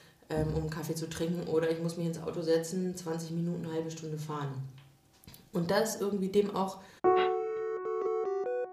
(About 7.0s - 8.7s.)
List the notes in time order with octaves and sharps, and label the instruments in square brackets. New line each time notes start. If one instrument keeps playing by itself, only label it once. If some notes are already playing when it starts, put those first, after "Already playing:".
[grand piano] F#4 [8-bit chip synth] A4
[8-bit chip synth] A4
G4
A4
G4
B4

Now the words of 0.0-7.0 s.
ähm, um Kaffee zu trinken, oder ich muss mich ins Auto setzen, 20 Minuten, eine halbe Stunde fahren. Und das irgendwie dem auch